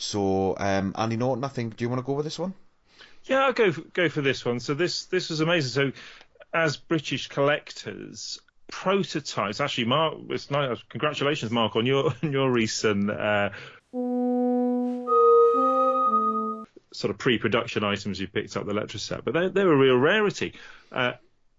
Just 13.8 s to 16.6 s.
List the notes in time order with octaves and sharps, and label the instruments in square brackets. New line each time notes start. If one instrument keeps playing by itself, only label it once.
[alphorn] B3
[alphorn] A#4 [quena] D#6
[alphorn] C4
A3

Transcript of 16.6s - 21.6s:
sort of pre-production items you picked up the Letraset, but they're, they're a real rarity. Uh,